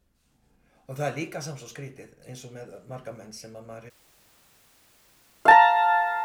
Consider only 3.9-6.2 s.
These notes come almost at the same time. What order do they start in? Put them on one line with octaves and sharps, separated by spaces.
F5 A5 A#5